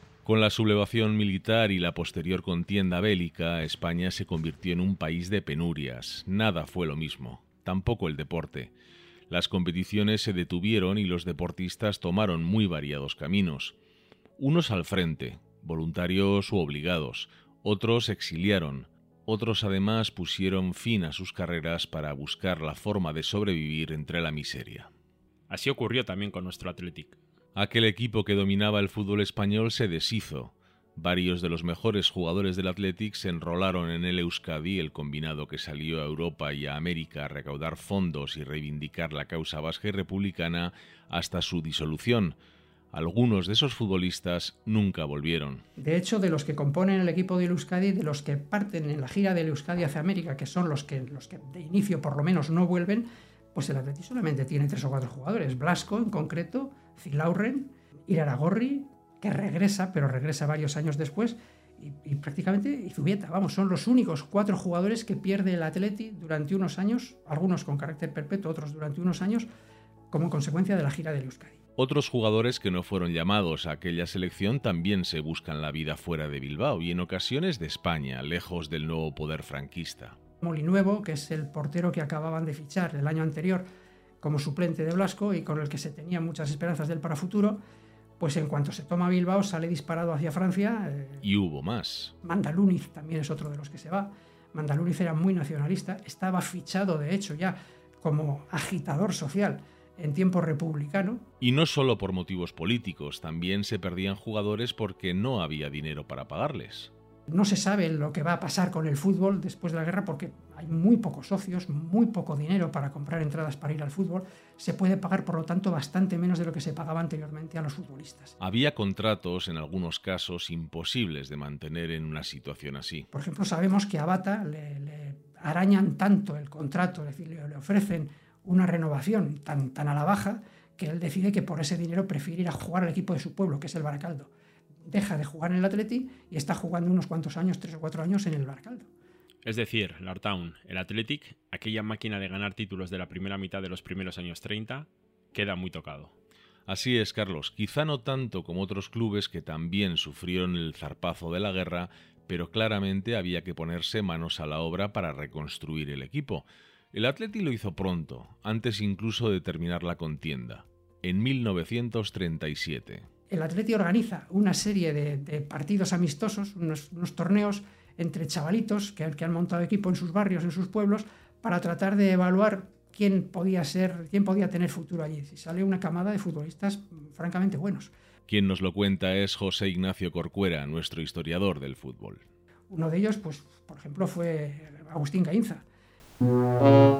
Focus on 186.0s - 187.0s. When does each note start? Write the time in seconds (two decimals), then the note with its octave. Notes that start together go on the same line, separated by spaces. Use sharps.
186.21 B2
186.60 A#2 C#3